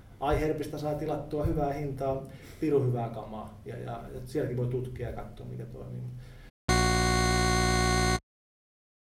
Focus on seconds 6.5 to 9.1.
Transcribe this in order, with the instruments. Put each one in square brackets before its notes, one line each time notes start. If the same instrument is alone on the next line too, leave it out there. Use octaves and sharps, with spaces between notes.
[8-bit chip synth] A#1 F#4 C7